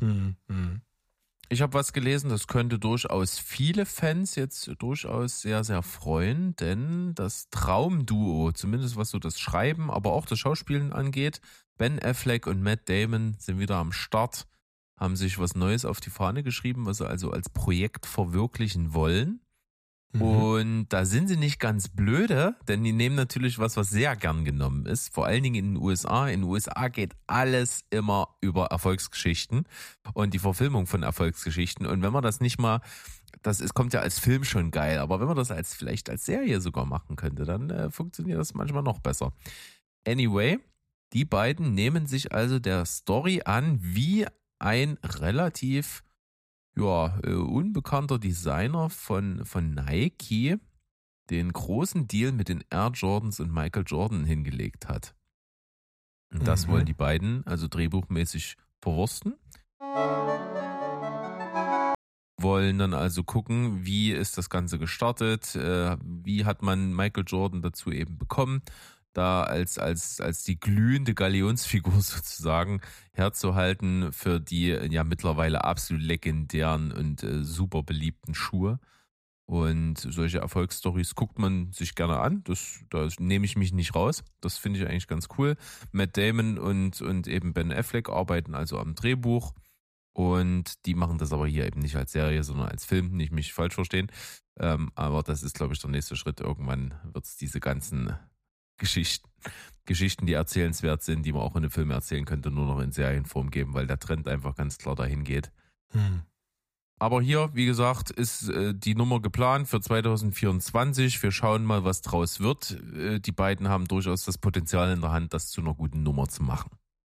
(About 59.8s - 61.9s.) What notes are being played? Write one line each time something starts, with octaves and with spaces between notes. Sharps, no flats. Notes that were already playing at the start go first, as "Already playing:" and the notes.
Already playing: C#4
D3 E5
A3
D5
F#3
D5
C#4 C#5
D3 D5
A3 E5
F#3 F#5
A5
E4
G#5
C#4
F#5